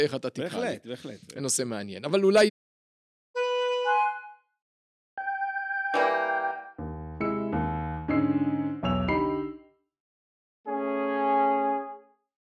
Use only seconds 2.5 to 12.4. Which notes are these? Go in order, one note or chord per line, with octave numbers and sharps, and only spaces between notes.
B4
G#5 C6 F#6
G5
E3 G3 A#3
D#2
C3 G#3 E4 E6 C#7
D#2
G#2 D3 C#4 D#5 E6 C7
B1 E2 C#5 E6 F7
D3 D#4 G4 B5 C7
A3 C#4 G#4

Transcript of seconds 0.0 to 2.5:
איך אתה תקרא בהחלט, בהחלט. זה נושא מעניין. אבל אולי